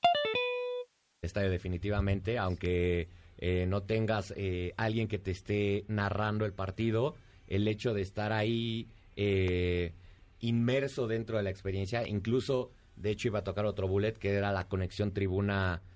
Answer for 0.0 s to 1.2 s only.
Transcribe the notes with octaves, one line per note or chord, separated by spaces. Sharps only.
F5
D5
A4
B4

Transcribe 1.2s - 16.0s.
estadio definitivamente, aunque eh, no tengas eh, alguien que te esté narrando el partido, el hecho de estar ahí eh, inmerso dentro de la experiencia, incluso de hecho iba a tocar otro bullet que era la conexión tribuna